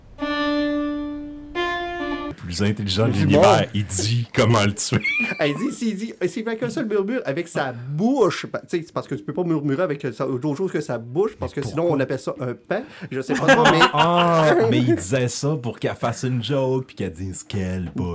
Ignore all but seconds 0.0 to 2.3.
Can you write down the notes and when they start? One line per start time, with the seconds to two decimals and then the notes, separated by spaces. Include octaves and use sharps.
0.20 D4
1.55 F4
2.00 D4